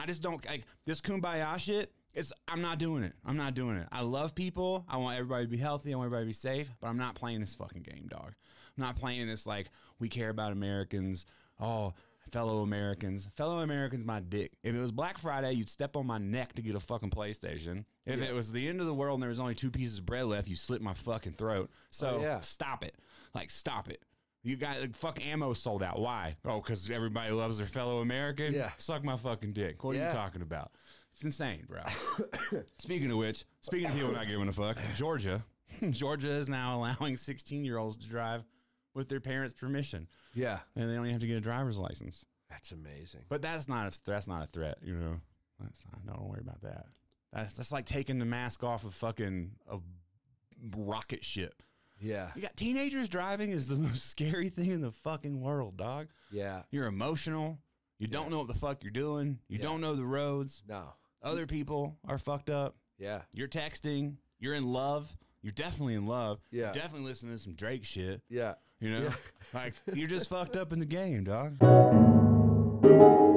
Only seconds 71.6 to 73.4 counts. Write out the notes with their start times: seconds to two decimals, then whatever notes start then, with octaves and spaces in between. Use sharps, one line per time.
71.61 B2 F#3 D#4 C#5 D5 F#5
71.91 D#2 G#2 A3
72.83 D#3 C#4 D#4 G4 G#4
73.00 F#2 D#4 G#4 A4 F#5 G#5